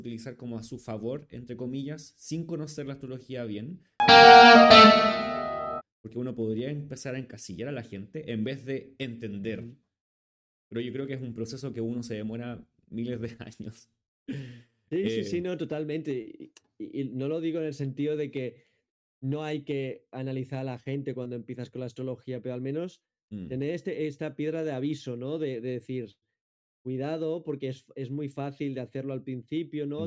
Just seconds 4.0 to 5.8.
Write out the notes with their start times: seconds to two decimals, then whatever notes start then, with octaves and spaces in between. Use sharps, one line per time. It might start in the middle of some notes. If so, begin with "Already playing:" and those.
Already playing: G#5
4.09 A#3 G5
4.24 F#5
4.40 F5
4.55 D#5
4.70 A3 E5